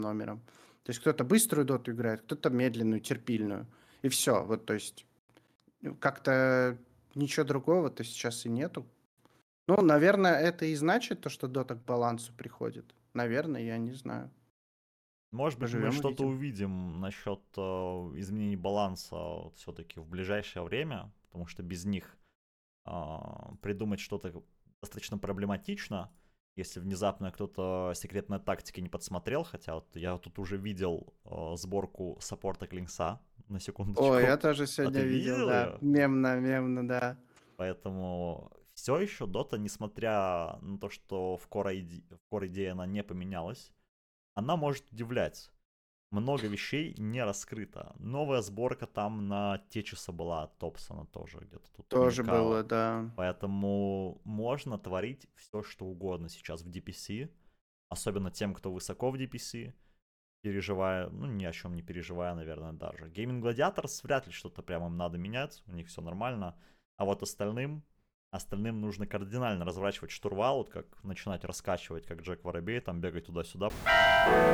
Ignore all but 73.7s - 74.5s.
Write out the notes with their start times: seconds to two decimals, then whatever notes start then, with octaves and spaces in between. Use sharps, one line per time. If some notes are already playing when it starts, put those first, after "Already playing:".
73.86 E5 F5 G5 A#5 B5
74.26 E3 F#3 A3 B3